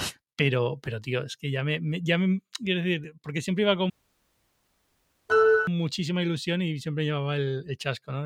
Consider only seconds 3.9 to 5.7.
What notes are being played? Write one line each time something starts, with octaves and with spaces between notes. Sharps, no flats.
A4 E6 F#6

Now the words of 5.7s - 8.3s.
muchísima ilusión y siempre llevaba el, chasco, ¿no?